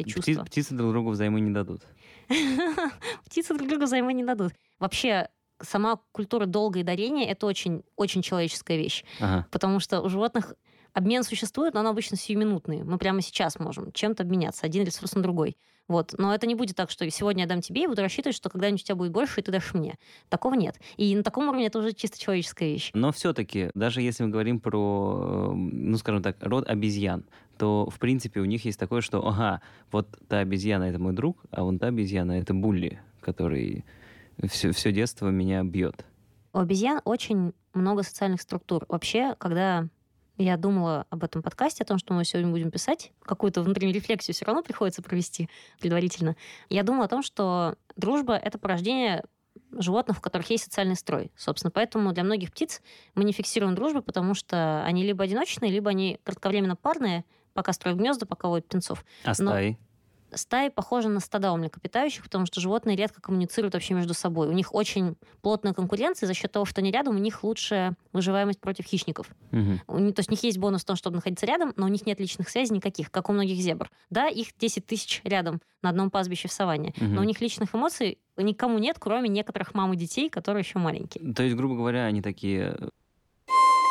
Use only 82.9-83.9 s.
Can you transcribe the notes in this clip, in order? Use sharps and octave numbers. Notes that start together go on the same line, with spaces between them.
C6